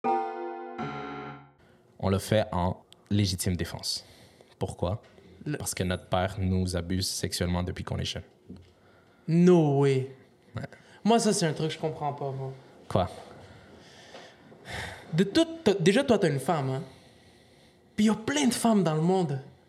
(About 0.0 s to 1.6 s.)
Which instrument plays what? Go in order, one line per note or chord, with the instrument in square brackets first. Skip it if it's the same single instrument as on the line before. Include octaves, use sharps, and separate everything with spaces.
[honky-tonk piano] B3 F4 [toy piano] A4 G5 A#5
[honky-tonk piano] D2 C#3